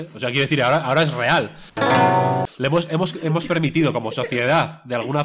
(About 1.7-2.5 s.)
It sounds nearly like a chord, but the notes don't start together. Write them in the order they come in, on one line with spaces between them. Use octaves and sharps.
A2 C#4 B3 C3 F#3